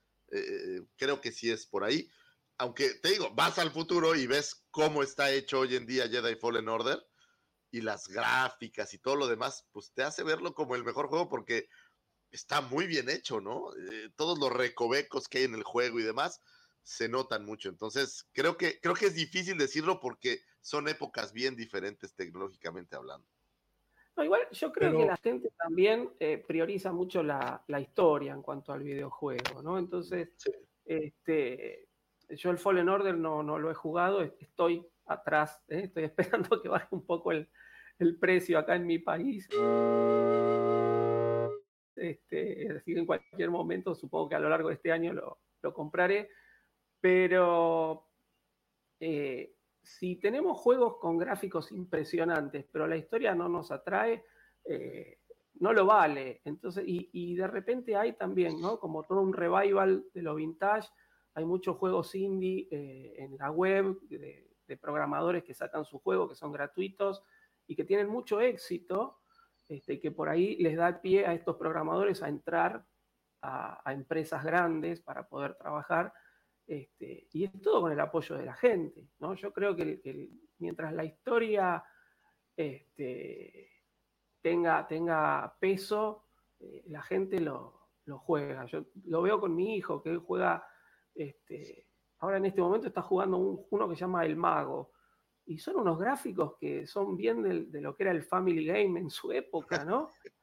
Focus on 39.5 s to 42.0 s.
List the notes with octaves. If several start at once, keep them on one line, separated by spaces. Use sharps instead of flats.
A#2 G#4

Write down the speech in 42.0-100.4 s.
este, es decir, en cualquier momento, supongo que a lo largo de este año lo, compraré, pero eh, si tenemos juegos con gráficos impresionantes, pero la historia no nos atrae, no lo vale. Entonces, y, de repente hay también, ¿no? Como todo un revival de lo vintage, hay muchos juegos indie eh, en la web de, programadores que sacan su juego, que son gratuitos y que tienen mucho éxito, este, que por ahí les da pie a estos programadores a entrar a, empresas grandes para poder trabajar. Este, y es todo con el apoyo de la gente, ¿no? Yo creo que, mientras la historia este, tenga, tenga peso, eh, la gente lo, juega. Yo lo veo con mi hijo, que él juega, este, ahora en este momento está jugando uno que se llama El Mago. Y son unos gráficos que son bien de, lo que era el Family Game en su época, ¿no?